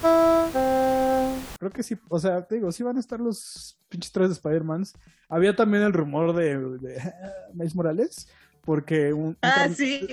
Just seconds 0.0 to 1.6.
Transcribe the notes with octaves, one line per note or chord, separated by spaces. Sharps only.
E4
C4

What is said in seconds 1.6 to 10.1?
Creo que sí. O sea, te digo, sí van a estar los pinches tres de Spider-Mans. Había también el rumor de, de Miles Morales. Porque un, un Ah, sí.